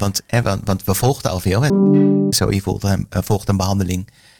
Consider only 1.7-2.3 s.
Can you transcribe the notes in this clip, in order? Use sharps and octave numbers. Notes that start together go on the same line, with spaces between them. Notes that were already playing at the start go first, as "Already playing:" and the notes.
Already playing: G3
D3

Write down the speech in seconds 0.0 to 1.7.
Want, want, we volgden al veel.